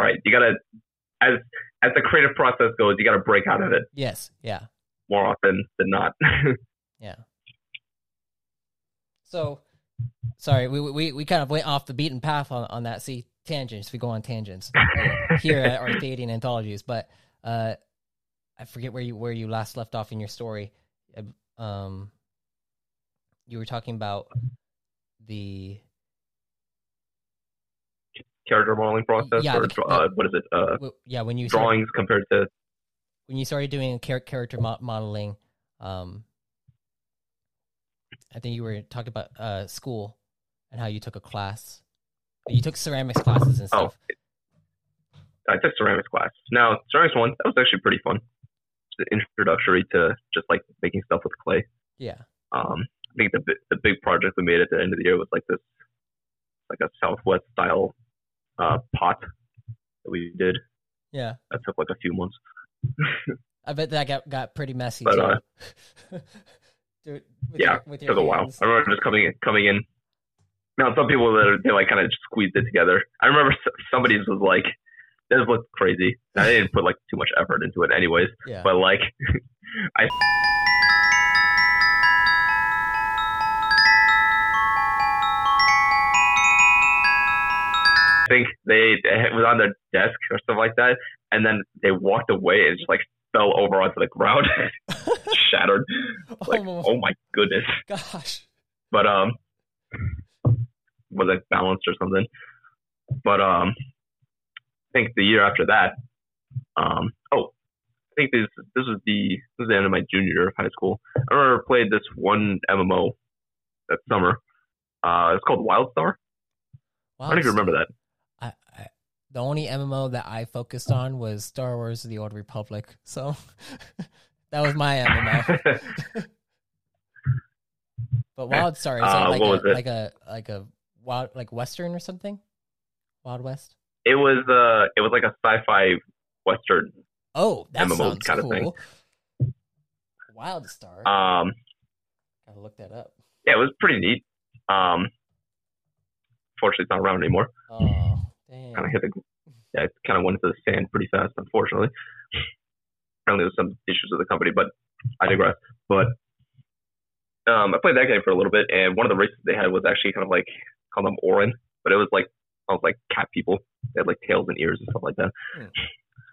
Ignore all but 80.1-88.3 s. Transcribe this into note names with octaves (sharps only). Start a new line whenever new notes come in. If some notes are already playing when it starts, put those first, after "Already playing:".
Already playing: B5
G#5 A6
G#5 A6
B5 B6
G#6
E6 A6
B6
B5 C#7
E6 A6
B5 B6
E6 A6
B5 G#6
E6 G#6
A5
E6
A5
E6
A5
E6
G#6
A6
A5 B6
E6
E6
C#6
G#5
G#5
E6
C#6
B6
G#5 C#7
G#5
B5 D#7
E6 C#7
D#7
C#7
B5 D#7
E6 E7
B5 G#6
E6
B5
E6
G#6
F#6 A6
G#6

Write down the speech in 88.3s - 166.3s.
think they it was on their desk or something like that, and then they walked away and just like fell over onto the ground, shattered. Like, oh, oh my goodness. gosh. But um, was it balanced or something? But um, I think the year after that, um, oh, think this this was the this was the end of my junior year of high school. I remember I played this one MMO that summer. Uh, it's called WildStar. I don't even remember that. I, I, the only MMO that I focused on was Star Wars: The Old Republic. So that was my MMO. But WildStar is Uh, like a like a like a wild like Western or something? Wild West. it was uh, it was like a sci-fi western. Oh, that MMO sounds kind of thing. cool. WildStar. Um, Gotta look that up. yeah, it was pretty neat. Um, fortunately, it's not around anymore. Oh, dang. kind of hit the yeah, it kind of went into the sand pretty fast, unfortunately. Apparently, there's some issues with the company, but I digress. But um, I played that game for a little bit, and one of the races they had was actually kind of like called them Aurin, but it was like I was like cat people. They had like tails and ears and stuff like that. Hmm.